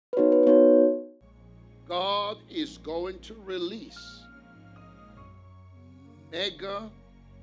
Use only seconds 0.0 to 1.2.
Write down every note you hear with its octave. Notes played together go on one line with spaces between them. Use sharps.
B4
B3 D#4 F#4 C#5
B4
B4
B3 D#4 F#4 C#5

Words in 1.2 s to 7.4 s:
God is going to release mega